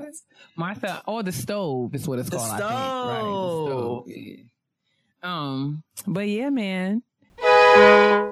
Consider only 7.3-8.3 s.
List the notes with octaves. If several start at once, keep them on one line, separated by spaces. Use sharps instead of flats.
G#4 B4 D#5 G#5
G#3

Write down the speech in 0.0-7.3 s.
irons. Martha, or the stove is what it's The called. I think. Right, the stove. stove. Yeah. Um, but yeah, man,